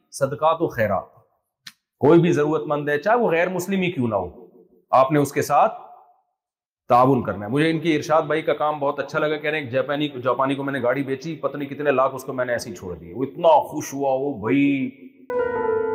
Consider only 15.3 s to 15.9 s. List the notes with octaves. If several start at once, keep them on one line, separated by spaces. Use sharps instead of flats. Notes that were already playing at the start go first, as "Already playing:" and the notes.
Already playing: B4
A#4
A4